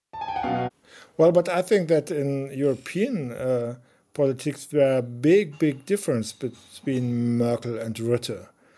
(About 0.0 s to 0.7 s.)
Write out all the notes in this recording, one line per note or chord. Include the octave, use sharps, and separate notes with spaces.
A5
G#5
G5
F#5
B2 F#3 F5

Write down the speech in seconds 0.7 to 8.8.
Well, but I think that in European uh, politics there are big, big difference between Merkel and Rutte.